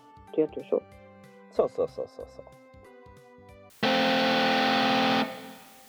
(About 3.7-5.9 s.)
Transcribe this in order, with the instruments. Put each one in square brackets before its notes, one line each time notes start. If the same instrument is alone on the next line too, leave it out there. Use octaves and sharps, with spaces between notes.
[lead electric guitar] A3 C4